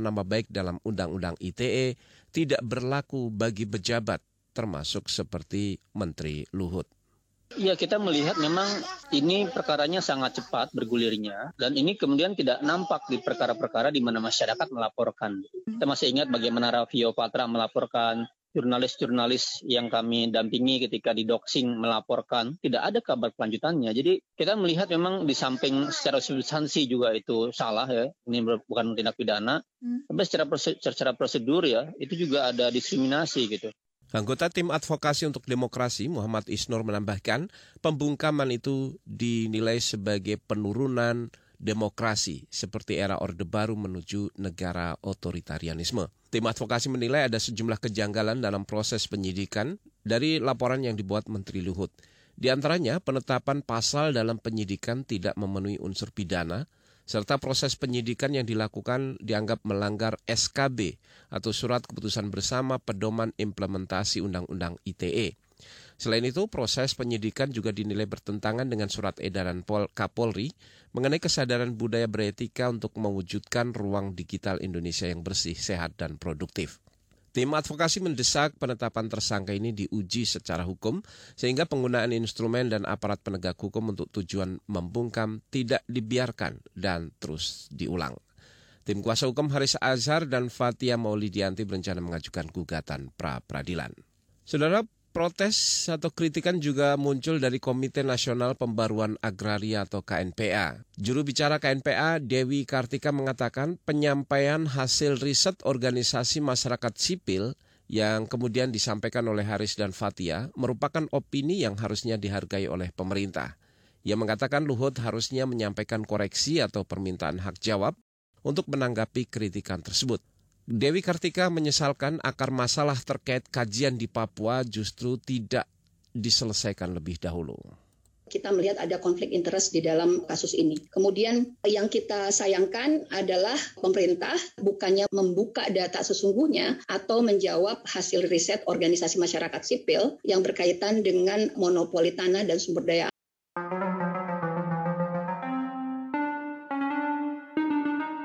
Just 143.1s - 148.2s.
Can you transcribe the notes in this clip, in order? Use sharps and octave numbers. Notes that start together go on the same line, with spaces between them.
F3
F#3
G3
F#3
F3
F#3
F3
E3
F3
E3
F3
F3
F3
F#3
C4
D4
C#4
C#4
D4
D#4
D4
D4
D#4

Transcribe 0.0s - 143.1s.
nama baik dalam Undang-Undang ITE tidak berlaku bagi pejabat termasuk seperti Menteri Luhut. Ya kita melihat memang ini perkaranya sangat cepat bergulirnya dan ini kemudian tidak nampak di perkara-perkara di mana masyarakat melaporkan. Kita masih ingat bagaimana Raffio Patra melaporkan jurnalis-jurnalis yang kami dampingi ketika di doxing melaporkan tidak ada kabar kelanjutannya. Jadi kita melihat memang di samping secara substansi juga itu salah ya, ini bukan tindak pidana, hmm. tapi secara prosedur, secara prosedur ya itu juga ada diskriminasi gitu. Anggota tim advokasi untuk demokrasi Muhammad Isnur menambahkan, pembungkaman itu dinilai sebagai penurunan demokrasi seperti era Orde Baru menuju negara otoritarianisme. Tim advokasi menilai ada sejumlah kejanggalan dalam proses penyidikan dari laporan yang dibuat Menteri Luhut. Di antaranya, penetapan pasal dalam penyidikan tidak memenuhi unsur pidana, serta proses penyidikan yang dilakukan dianggap melanggar SKB atau Surat Keputusan Bersama Pedoman Implementasi Undang-Undang ITE. Selain itu, proses penyidikan juga dinilai bertentangan dengan surat edaran Pol Kapolri mengenai kesadaran budaya beretika untuk mewujudkan ruang digital Indonesia yang bersih, sehat, dan produktif. Tim advokasi mendesak penetapan tersangka ini diuji secara hukum sehingga penggunaan instrumen dan aparat penegak hukum untuk tujuan membungkam tidak dibiarkan dan terus diulang. Tim kuasa hukum Haris Azhar dan Fatia Maulidianti berencana mengajukan gugatan pra-peradilan. Saudara, Protes atau kritikan juga muncul dari Komite Nasional Pembaruan Agraria atau KNPA. Juru bicara KNPA Dewi Kartika mengatakan penyampaian hasil riset organisasi masyarakat sipil yang kemudian disampaikan oleh Haris dan Fatia merupakan opini yang harusnya dihargai oleh pemerintah. Ia mengatakan Luhut harusnya menyampaikan koreksi atau permintaan hak jawab untuk menanggapi kritikan tersebut. Dewi Kartika menyesalkan akar masalah terkait kajian di Papua justru tidak diselesaikan lebih dahulu kita melihat ada konflik interest di dalam kasus ini. Kemudian yang kita sayangkan adalah pemerintah bukannya membuka data sesungguhnya atau menjawab hasil riset organisasi masyarakat sipil yang berkaitan dengan monopoli tanah dan sumber daya